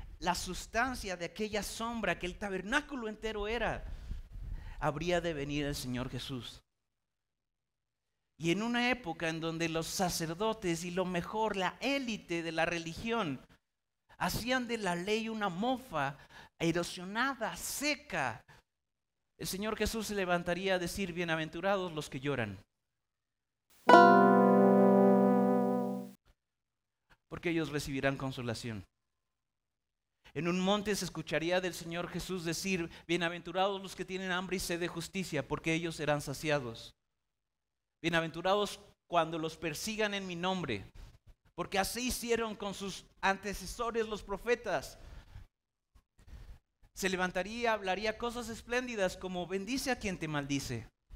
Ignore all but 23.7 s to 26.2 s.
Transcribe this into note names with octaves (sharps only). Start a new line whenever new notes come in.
C3 G3 B3 F4 B4